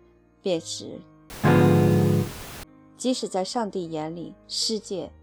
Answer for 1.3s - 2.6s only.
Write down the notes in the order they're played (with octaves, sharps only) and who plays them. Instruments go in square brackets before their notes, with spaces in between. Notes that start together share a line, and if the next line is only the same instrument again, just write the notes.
[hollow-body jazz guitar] G#2 D3 F3 G#3 B3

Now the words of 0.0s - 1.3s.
便是，